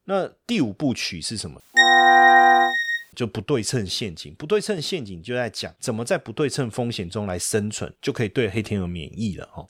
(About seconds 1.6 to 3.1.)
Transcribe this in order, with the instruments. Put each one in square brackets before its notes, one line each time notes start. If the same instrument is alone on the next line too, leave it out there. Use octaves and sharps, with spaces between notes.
[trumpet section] B3 F4 G5 [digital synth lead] A#6